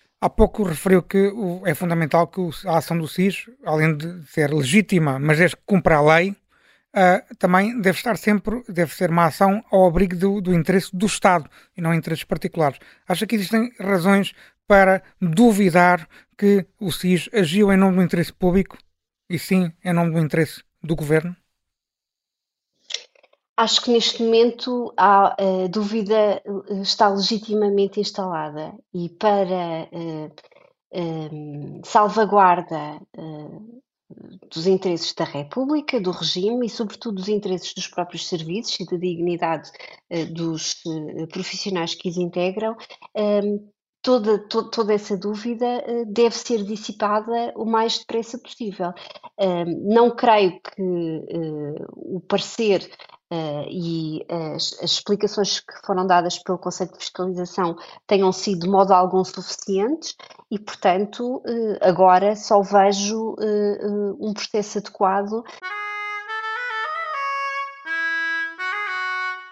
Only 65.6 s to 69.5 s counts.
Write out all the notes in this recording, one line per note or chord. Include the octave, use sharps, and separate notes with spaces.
F#4
G#4
A4
A4
B4
A4
D#5
E5
D#5
C#5
E4
F#4
G#4
F#4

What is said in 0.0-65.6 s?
Há pouco referiu que é fundamental que a ação do SIS, além de ser legítima, mas desde que cumpra a lei, uh, também deve estar sempre, deve ser uma ação ao abrigo do, do, interesse do Estado e não interesses particulares. Acha que existem razões para duvidar que o SIS agiu em nome do interesse público e sim em nome do interesse do Governo? Acho que neste momento a, a dúvida eh, está legitimamente instalada e para um, salvaguarda dos interesses da República, do regime e, sobretudo, dos interesses dos próprios serviços e da dignidade dos profissionais que os integram, toda, to, toda essa dúvida deve ser dissipada o mais depressa possível. não creio que o parecer Uh, e as, as, explicações que foram dadas pelo Conselho de Fiscalização tenham sido de modo algum suficientes e, portanto, uh, agora só vejo uh, um processo adequado